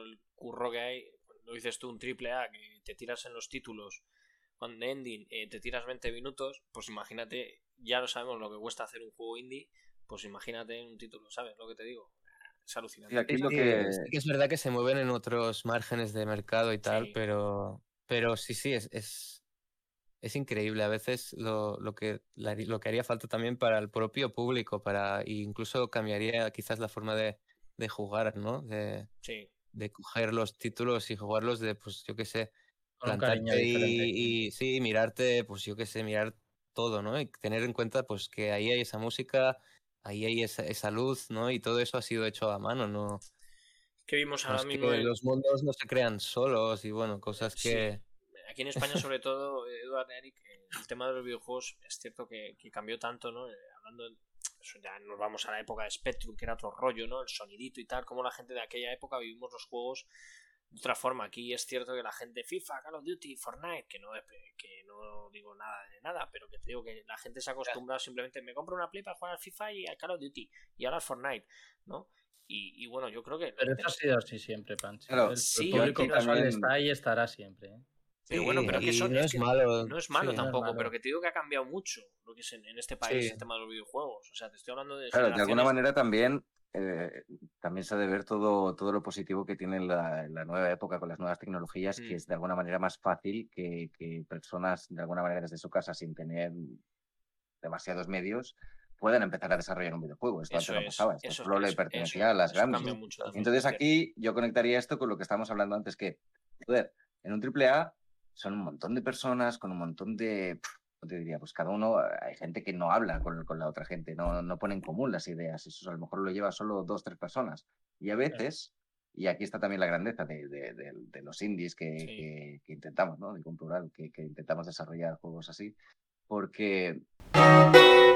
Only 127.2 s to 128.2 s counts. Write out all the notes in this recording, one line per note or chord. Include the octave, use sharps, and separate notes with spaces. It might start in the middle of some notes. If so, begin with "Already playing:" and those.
D#3 F#3 D#4
C4 F#4 B4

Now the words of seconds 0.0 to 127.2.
el curro que hay, lo dices tú, un triple A, que te tiras en los títulos, cuando ending eh, te tiras 20 minutos, pues imagínate, ya lo sabemos lo que cuesta hacer un juego indie, pues imagínate en un título, ¿sabes lo que te digo? es alucinante. es, verdad que se mueven en otros márgenes de mercado y tal, pero, pero sí, sí, es, es, es increíble. A veces lo, lo, que, lo que haría falta también para el propio público, para incluso cambiaría quizás la forma de, de jugar, ¿no? De, de coger los títulos y jugarlos de, pues yo qué sé, plantarte y, y, sí, mirarte, pues yo qué sé, mirar todo, ¿no? Y tener en cuenta pues que ahí hay esa música, ahí hay esa, luz, ¿no? Y todo eso ha sido hecho a mano, ¿no? Que vimos ahora mismo. Los mundos no se crean solos y bueno, cosas que. Aquí en España, sobre todo, Eduard Eric, el tema de los videojuegos es cierto que, cambió tanto, ¿no? Eh, hablando. ya nos vamos a la época de Spectrum, que era otro rollo, ¿no? El sonidito y tal, como la gente de aquella época vivimos los juegos de otra forma. Aquí es cierto que la gente FIFA, Call of Duty, Fortnite, que no, que no digo nada de nada, pero que te digo que la gente se ha acostumbrado simplemente, me compro una Play para jugar al FIFA y al Call of Duty y ahora al Fortnite, ¿no? Y, bueno, yo creo que... Pero eso ha sido así siempre, Pancho. el, público casual está ahí y estará siempre. ¿eh? Pero bueno, pero que eso no es, malo. No es malo tampoco, pero que te digo que ha cambiado mucho lo que es en, este país el tema de los videojuegos. O sea, te estoy hablando de. Claro, de alguna manera también eh, también se ha de ver todo, todo lo positivo que tiene la, la nueva época con las nuevas tecnologías, que mm. es de alguna manera más fácil que, que, personas, de alguna manera desde su casa, sin tener demasiados medios, puedan empezar a desarrollar un videojuego. Esto antes no pasaba, esto solo le pertenecía a las grandes. Entonces aquí yo conectaría esto con lo que estábamos hablando antes, que, joder, en un AAA son un montón de personas con un montón de te diría? Pues cada uno, hay gente que no habla con, con la otra gente, no, no pone en común las ideas, eso a lo mejor lo lleva solo dos, tres personas. Y a veces, y aquí está también la grandeza de, de, los indies que, que, intentamos, ¿no? De plural, que, que intentamos desarrollar juegos así, porque,